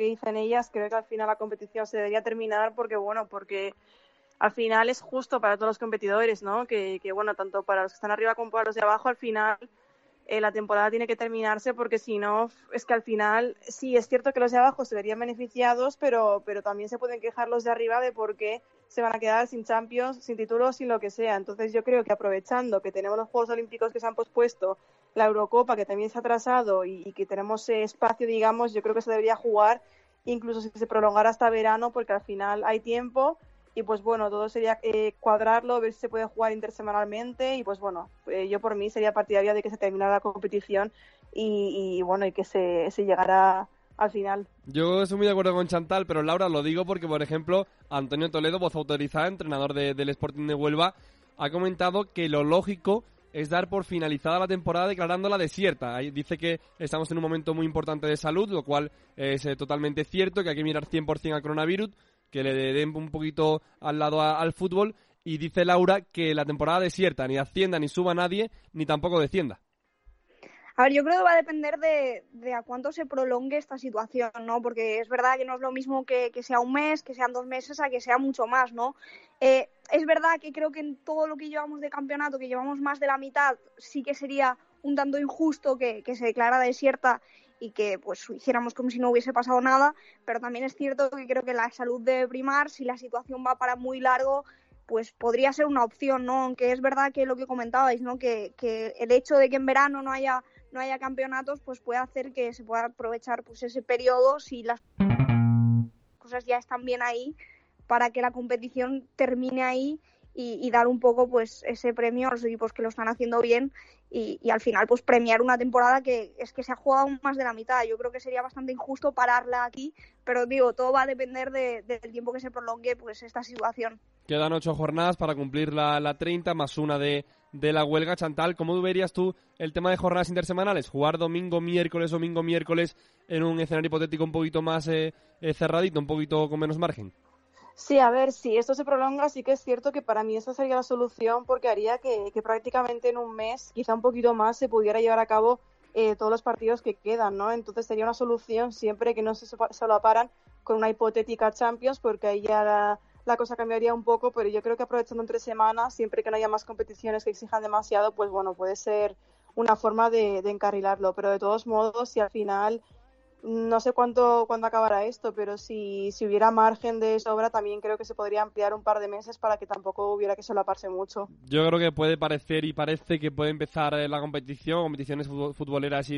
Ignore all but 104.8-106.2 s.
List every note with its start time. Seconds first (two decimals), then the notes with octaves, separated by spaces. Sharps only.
105.00 G3
105.10 A#2
105.19 C3
105.28 A#2